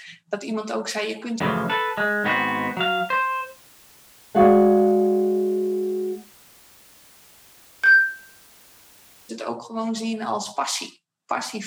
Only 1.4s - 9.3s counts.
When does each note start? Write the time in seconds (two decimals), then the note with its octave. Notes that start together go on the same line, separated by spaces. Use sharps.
1.41 F#2 A2 C#3 E3 F3
1.70 A4 B4
1.98 G#3
2.24 G#2 D#3 B3 C4 F4 F#4
2.77 F#3 F5
3.10 C5
4.35 G#3 F#4 D5 F5 F#5
7.84 G6